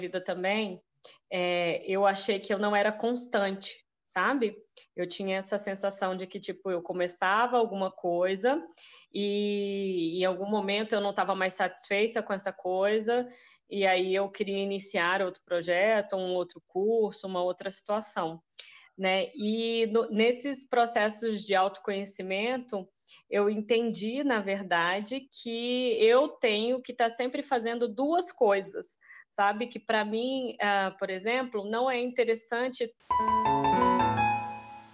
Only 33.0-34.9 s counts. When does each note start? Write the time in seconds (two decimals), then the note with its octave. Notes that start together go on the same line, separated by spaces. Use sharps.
33.11 B5
33.19 A3
33.28 B5
33.45 C#3 A5
33.64 A5
33.72 F#3 B3
33.81 B5
33.99 A2 A5
34.17 G#5